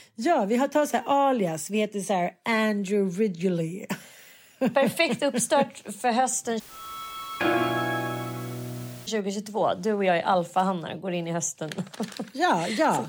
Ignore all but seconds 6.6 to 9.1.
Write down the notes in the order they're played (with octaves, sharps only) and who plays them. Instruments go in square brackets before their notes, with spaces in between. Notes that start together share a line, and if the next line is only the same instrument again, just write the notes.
[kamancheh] C#6 E6
[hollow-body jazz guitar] B2 F#3 F4 [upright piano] D4 E4 [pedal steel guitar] G#5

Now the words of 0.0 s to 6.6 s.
Ja, vi har tagit så här alias. Vi heter så här Andrew Ridgely. Perfekt uppstart för hösten